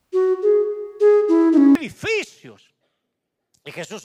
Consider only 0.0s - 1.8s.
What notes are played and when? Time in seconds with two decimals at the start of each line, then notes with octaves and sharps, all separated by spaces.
0.13 F#4
0.42 G#4
1.00 G#4
1.29 E4
1.52 D#4
1.57 C#4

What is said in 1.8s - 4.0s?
edificios! Y Jesús